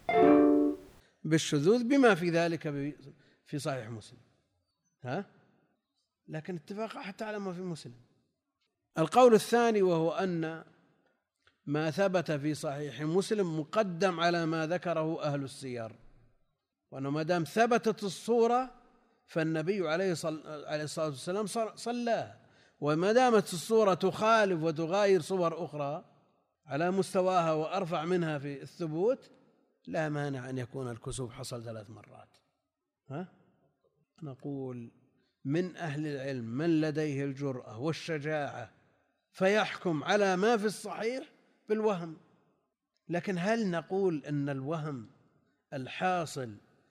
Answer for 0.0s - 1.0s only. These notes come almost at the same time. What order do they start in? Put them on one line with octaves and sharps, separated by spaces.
F5 A4 F#4 D4 G4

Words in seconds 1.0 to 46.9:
بالشذوذ بما في ذلك في صحيح مسلم. ها؟ لكن اتفاق حتى على ما في مسلم. القول الثاني وهو أن ما ثبت في صحيح مسلم مقدم على ما ذكره أهل السير. وأنه ما دام ثبتت الصورة فالنبي عليه الصلاة والسلام صلى وما دامت الصورة تخالف وتغاير صور أخرى على مستواها وأرفع منها في الثبوت لا مانع أن يكون الكسوف حصل ثلاث مرات. ها؟ نقول من أهل العلم من لديه الجرأة والشجاعة فيحكم على ما في الصحيح بالوهم. لكن هل نقول إن الوهم الحاصل